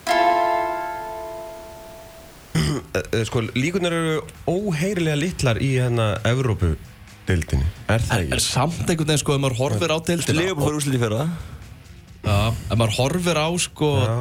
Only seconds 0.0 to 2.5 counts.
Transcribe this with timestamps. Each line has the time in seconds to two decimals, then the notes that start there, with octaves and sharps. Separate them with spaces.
0.07 E4 F4 A4